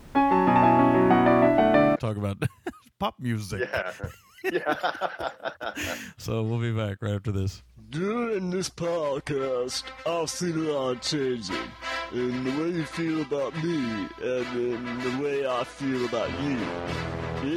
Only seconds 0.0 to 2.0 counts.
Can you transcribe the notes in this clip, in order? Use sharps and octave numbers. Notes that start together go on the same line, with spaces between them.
C#4 G#5
F#3 A5
B2 G#5
A5
E4 G#5
C#4
F#3
B2 F#5
E4 D5
D4 E5
A3 F#5
D3 D5